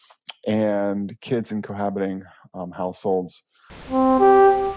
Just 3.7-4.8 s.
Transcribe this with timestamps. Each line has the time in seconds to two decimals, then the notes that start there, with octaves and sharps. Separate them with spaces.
3.90 C4
4.20 G4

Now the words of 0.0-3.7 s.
And kids in cohabiting um, households